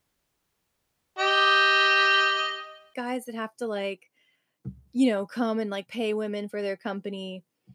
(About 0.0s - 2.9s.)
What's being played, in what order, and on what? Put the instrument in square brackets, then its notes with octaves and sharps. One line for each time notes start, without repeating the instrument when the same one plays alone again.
[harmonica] G4 D#5